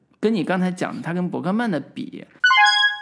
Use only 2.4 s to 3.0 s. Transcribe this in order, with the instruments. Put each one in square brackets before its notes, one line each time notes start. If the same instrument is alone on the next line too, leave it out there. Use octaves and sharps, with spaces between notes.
[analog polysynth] F#6
C6
G#5
G#6